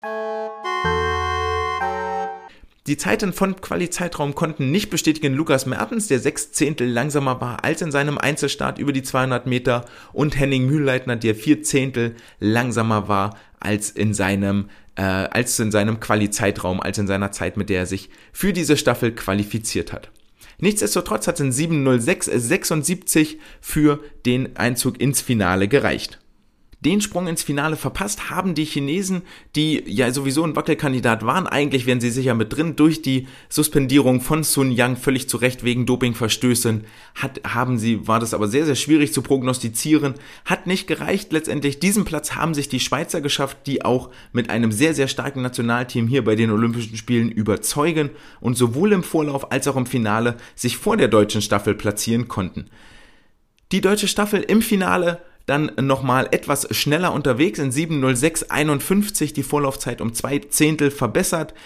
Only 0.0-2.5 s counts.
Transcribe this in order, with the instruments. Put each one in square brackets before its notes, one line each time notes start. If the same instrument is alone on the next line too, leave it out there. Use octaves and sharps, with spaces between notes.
[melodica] A3 [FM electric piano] G#5
[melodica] F#4 C6
[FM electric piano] E2 A4 G6
[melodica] F#3 A4 A#5 [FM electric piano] G5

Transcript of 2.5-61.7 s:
Die Zeiten von Quali-Zeitraum konnten nicht bestätigen Lukas Mertens, der sechs Zehntel langsamer war als in seinem Einzelstart über die 200 Meter und Henning Mühlleitner, der vier Zehntel langsamer war als in seinem äh, als in seinem Quali-Zeitraum, als in seiner Zeit, mit der er sich für diese Staffel qualifiziert hat. Nichtsdestotrotz hat es in 7.06.76 für den Einzug ins Finale gereicht den Sprung ins Finale verpasst haben die Chinesen, die ja sowieso ein Wackelkandidat waren. Eigentlich wären sie sicher mit drin durch die Suspendierung von Sun Yang völlig zu Recht wegen Dopingverstößen. Hat, haben sie, war das aber sehr, sehr schwierig zu prognostizieren. Hat nicht gereicht. Letztendlich diesen Platz haben sich die Schweizer geschafft, die auch mit einem sehr, sehr starken Nationalteam hier bei den Olympischen Spielen überzeugen und sowohl im Vorlauf als auch im Finale sich vor der deutschen Staffel platzieren konnten. Die deutsche Staffel im Finale dann nochmal etwas schneller unterwegs in 7.06.51 die Vorlaufzeit um zwei Zehntel verbessert.